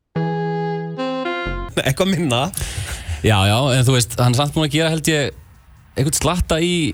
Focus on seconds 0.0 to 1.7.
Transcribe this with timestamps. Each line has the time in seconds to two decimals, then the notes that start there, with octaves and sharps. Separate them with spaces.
0.16 E3 G#4
0.98 C4
1.25 F4
1.46 F#1